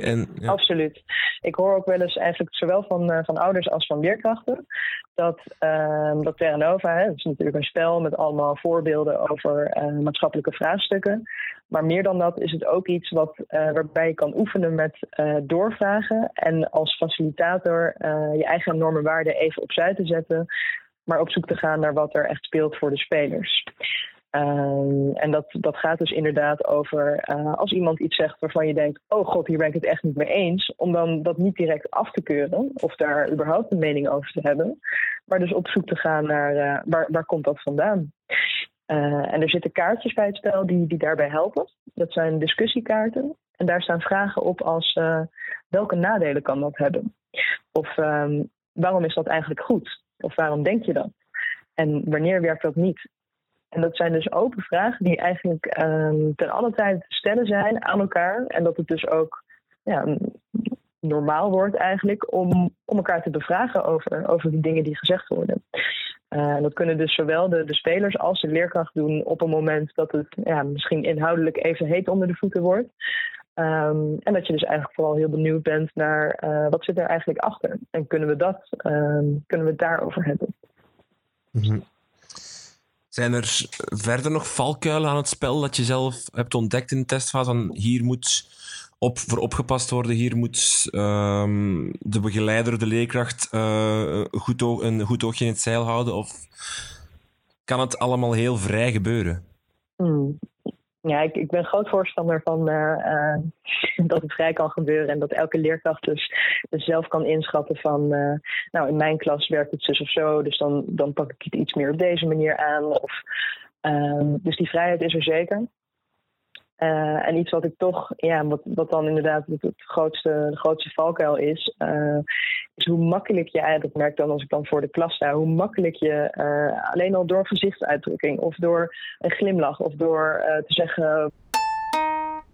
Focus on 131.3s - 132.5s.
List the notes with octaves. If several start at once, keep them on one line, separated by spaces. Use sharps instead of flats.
A5
D#4